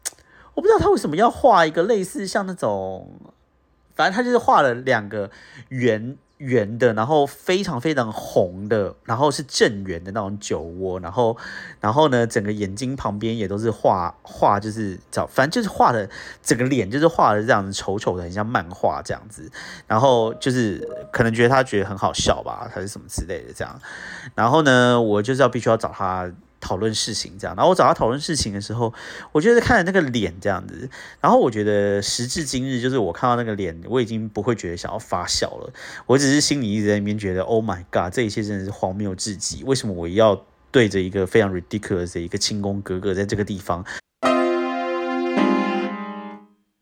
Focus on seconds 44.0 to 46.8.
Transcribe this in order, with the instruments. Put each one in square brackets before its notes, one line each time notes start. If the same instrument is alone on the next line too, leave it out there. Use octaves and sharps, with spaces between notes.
[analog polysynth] C4 F4 [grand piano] D#5 E5
[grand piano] G3 G#3 D#4